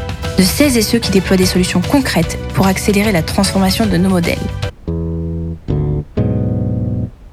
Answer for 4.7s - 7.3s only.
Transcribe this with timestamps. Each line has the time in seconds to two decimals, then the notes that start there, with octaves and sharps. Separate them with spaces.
4.88 E2
5.68 G#1 D2 D3
6.17 D2 G#2 B2 F#3